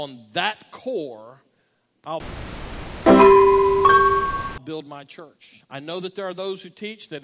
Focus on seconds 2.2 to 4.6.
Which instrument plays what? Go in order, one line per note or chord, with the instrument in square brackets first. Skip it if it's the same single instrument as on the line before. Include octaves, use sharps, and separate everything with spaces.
[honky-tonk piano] G3 C4 E4
[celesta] G4 B6 D#7 [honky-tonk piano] B5 C6
[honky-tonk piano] C#6 G6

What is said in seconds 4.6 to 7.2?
build my church. I know that there are those who teach that